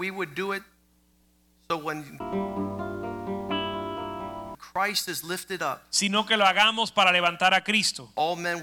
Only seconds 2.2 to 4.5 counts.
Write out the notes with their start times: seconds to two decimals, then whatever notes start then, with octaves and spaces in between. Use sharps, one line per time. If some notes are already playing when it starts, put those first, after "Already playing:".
Already playing: G2 A#3 E4 F4
2.32 G3
2.56 G2
2.79 F4
3.03 A#3
3.27 G3
3.49 G2 E4
3.74 F4
3.97 A#3
4.19 G3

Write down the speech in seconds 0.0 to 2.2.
we would do it so when